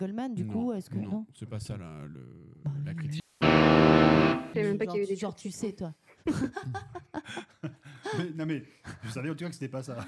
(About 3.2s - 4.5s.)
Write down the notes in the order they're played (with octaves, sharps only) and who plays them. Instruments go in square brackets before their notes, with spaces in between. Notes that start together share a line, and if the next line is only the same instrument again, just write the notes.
[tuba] D#2 [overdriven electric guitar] C3 E3